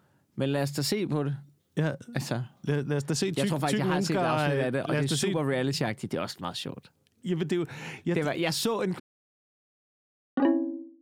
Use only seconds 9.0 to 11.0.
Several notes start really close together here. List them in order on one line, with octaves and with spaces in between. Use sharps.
C4 C#4 C#5 E4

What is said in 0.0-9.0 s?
Men lad os da se på det. Ja, Altså, lad, lad os da se tyk, jeg tror faktisk, tyk jeg har set et afsnit af det, og det er da se- super reality-agtigt. Det er også meget sjovt. Jamen, det er jo... Jeg, Det var, jeg så en...